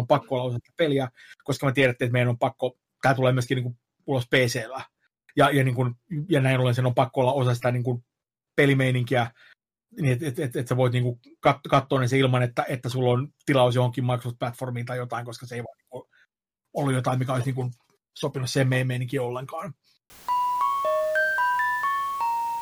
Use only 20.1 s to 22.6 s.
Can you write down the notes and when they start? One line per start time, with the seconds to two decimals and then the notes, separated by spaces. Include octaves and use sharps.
20.28 B5
20.61 C#6
20.85 D#5
21.15 G6
21.38 B5
21.59 A6
21.83 C#6
22.21 A#5